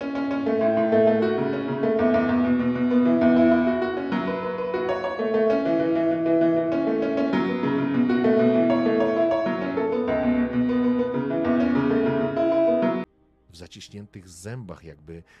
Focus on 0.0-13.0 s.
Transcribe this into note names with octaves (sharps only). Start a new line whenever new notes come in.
C#4
C#4
C#4
A3
A2
A2
A3
A3
F#4
C#3
C#4
C#3
A3
E2
E2
E2
B2
B2
B2
B3
E3
E2
E4
E4
F#4
F#4
C#4
F#3
B4
B4
B4
F#4
C#5
C#5
A3
A3
C#4
E3
E3
E3
E3
E3
E3
E3
C#4
A3
C#4
C#4
F#3
B3
C#3
C#3
B2
F#4
A3
B2
E3
C#5
A3
C#5
E4
C#5
F#3
C#4
A4
B3
C#2
B2
B2
B2
B3
B3
B3
C#3
E3
E2
C#4
C#3
A3
C#3
C#3
E4
E4
B3
F#3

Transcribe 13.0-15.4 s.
w zaciśniętych zębach, jakby